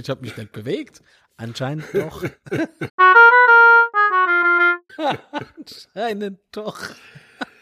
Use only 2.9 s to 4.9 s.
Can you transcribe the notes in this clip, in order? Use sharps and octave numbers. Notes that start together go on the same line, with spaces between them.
F#4
A#4
B4
A#4
G#4
F#4
F4
F4
F4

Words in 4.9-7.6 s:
Anscheinend doch.